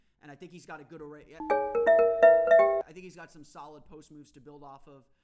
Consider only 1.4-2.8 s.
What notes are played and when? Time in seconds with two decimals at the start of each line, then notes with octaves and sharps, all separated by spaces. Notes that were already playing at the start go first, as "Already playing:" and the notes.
Already playing: D#4
1.50 G#4 C#5 G#5
1.75 A#4
1.86 E4 E5
1.99 A#4
2.23 E4 B4 E5
2.47 B4 E5
2.59 G4 G5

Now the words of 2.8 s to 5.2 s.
I think he's got some solid post moves to build off of.